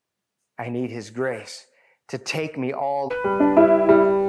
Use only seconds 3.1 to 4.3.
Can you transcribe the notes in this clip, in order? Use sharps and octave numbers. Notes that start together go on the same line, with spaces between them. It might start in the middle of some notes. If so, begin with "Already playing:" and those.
Already playing: B4
G3
D4
G3 E4
G3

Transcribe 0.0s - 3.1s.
I need His grace to take me all